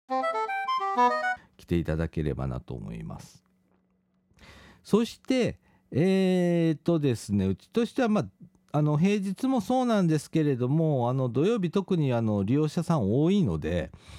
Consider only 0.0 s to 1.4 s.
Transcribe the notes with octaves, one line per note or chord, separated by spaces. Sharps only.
C4
E5
A4
G5
C6
G4
B3
D#5
F#5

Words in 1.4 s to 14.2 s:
来ていただければなと思います。そしてえー、っとですねうちとしてはまああの平日もそうなんですけれどもあの土曜日特にあの利用者さん多いので、